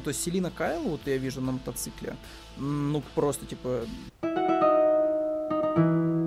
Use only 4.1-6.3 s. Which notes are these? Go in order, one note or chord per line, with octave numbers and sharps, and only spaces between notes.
E4 E5
F#4 F#5
E4 E5
D#4 D#5
D#4
D#4
E3 E4